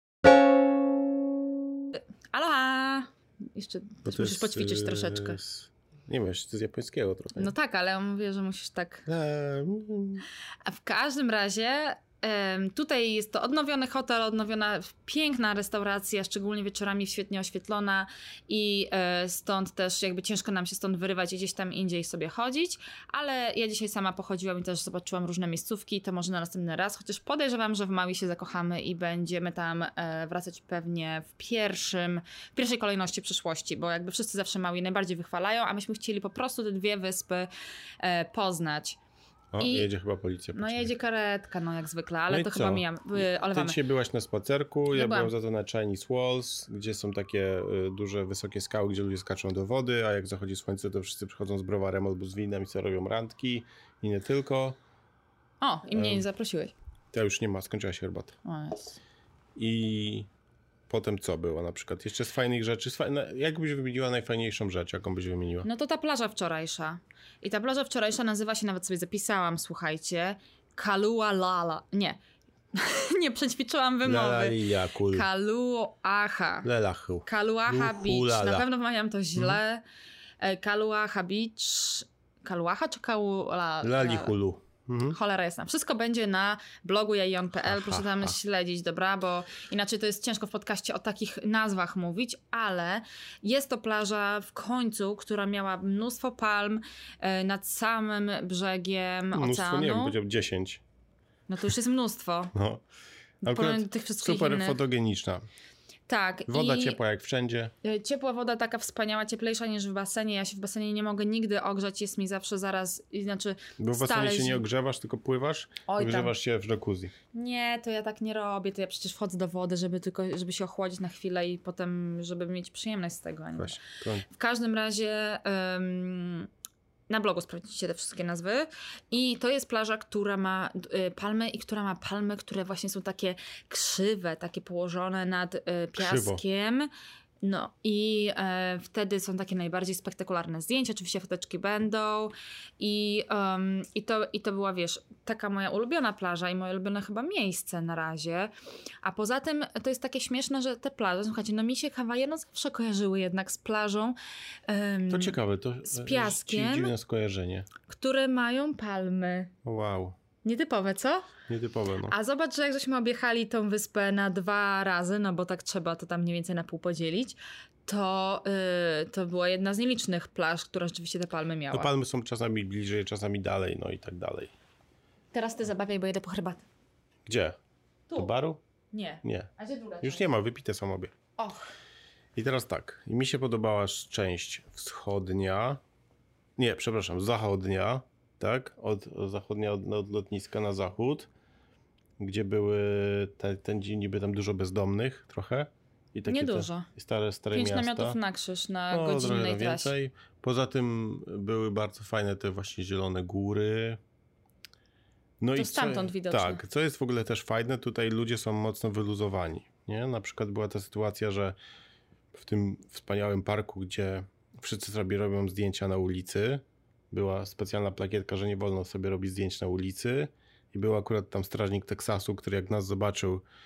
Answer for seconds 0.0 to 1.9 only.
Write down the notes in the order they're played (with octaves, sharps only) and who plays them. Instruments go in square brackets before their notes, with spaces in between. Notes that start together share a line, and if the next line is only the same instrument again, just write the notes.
[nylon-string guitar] C#4 A4 C#5 [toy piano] C5 F5 G#5